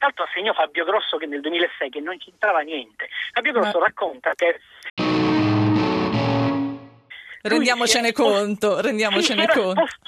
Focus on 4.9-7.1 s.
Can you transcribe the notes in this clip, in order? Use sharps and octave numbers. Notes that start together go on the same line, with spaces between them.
F#3 A3 D#4
A2
F#3 A3
A#2 C#4